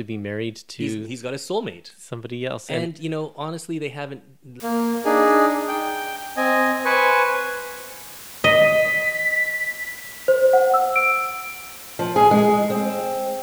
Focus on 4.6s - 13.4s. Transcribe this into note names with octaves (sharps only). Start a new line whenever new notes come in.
A#3
D4 D#4 G#4
G5
C4 D#5 G#5
B4 C5 G#5 C#6
D#5 B6
C5
F#5
E6
D7
F3
G#4
G#3
C4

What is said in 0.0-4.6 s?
to be married to He's, he's got a soulmate. somebody else. And you know, honestly, they haven't.